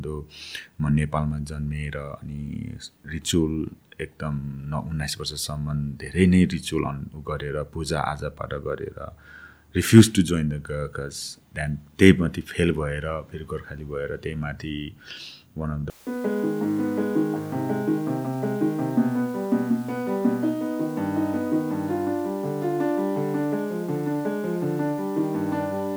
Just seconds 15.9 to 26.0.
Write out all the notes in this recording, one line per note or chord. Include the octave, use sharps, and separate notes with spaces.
B3
G#3
D#3
G#2
B3
G#3
D#3
G#2
C3
G#3
D#3
C3
C3
G#3
D#3
C3
B2
B3
G3
B2
B2
B3
G3
B2
D#4
B3
D#3
G2
D#4
B3
D#3
G2
F4
D4
G3
D3
F4
D4
G3
D3
D4
G#3
F3
D3
D4
G#3
F3
D3
D4
G3
D#3
G2
D4
G3